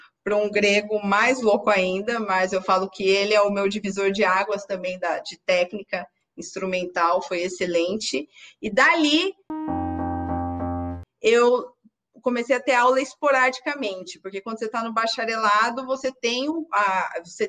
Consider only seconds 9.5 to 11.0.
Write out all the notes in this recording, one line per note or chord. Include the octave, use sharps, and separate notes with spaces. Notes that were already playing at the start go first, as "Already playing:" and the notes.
Already playing: D#4
F2
F2
F2
F2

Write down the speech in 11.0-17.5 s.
eu comecei a ter aula esporadicamente, porque quando você está no bacharelado, você tem, a, você